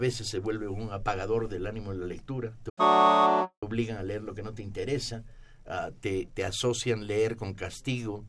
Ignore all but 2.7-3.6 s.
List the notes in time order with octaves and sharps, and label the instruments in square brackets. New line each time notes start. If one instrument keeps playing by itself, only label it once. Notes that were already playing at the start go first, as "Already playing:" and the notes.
[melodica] F#3 A3 D4 F#4 C#6 D#6